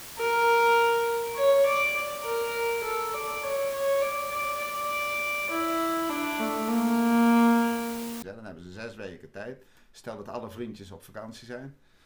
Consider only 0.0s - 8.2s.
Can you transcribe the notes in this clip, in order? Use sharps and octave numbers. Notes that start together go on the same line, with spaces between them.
A#4
C#5
D5
A#4
A4
D5
C#5
C#5
D5
D5
D5
E4
D4
A3
A#3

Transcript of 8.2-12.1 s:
Hè? Dan hebben ze zes weken tijd. Stel dat alle vriendjes op vakantie zijn.